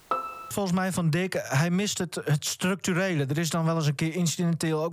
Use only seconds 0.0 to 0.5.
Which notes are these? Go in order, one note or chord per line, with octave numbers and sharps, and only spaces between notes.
E6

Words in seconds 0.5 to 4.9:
volgens mij van Dick... hij mist het, het structurele. Er is dan wel eens een keer incidenteel, ook